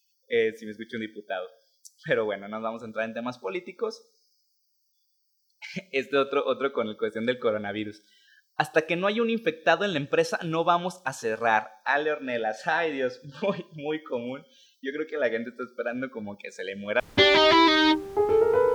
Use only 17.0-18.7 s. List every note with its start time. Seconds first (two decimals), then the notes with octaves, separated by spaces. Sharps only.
17.18 D4 G4
17.35 D#4
17.51 E4
17.68 D#4
18.17 G#4
18.29 A4
18.41 A#4
18.53 B4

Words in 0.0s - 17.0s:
Eh, si me escucha un diputado. Pero bueno, nos vamos a entrar en temas políticos. Este otro, otro con la cuestión del coronavirus. Hasta que no haya un infectado en la empresa, no vamos a cerrar. Ale Ornelas, ay Dios, muy, muy común. Yo creo que la gente está esperando como que se le muera